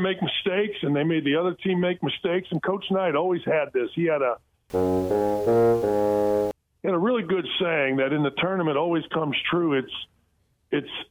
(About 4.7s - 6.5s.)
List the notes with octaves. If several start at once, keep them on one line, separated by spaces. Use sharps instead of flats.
F#2
G#2
A#2
G#2